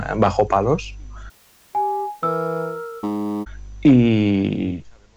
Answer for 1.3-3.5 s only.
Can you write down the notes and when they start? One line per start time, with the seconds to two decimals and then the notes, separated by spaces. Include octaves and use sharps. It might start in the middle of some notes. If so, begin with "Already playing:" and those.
1.75 G4 G#5
2.23 E3 A#4 E6
3.03 G#2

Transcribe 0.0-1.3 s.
bajo palos